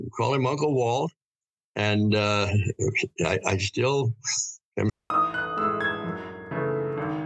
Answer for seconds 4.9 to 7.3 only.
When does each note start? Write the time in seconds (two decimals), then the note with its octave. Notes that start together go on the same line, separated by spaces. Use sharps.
5.10 A1 D#6
5.34 F#6
5.57 A2 G#3 E6
5.81 G#6
6.04 F#2
6.51 C#3 E3 A3
6.98 G#1